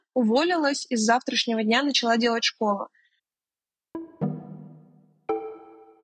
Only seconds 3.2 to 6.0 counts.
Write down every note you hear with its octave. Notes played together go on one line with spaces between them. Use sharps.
E4
D#3 G3 B3
E4 A4 G5 D7